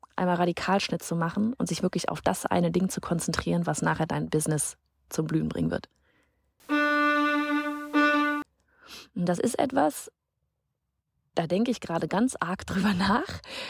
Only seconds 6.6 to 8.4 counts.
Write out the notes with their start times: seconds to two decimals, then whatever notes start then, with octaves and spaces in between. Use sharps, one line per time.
6.70 D4
7.94 D4